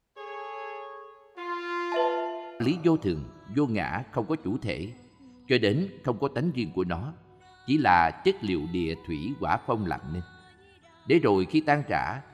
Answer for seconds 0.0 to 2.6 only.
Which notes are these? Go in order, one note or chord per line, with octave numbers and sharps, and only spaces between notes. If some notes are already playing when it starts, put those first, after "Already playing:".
G#4 A4 C#5
F4
B4 E5 A5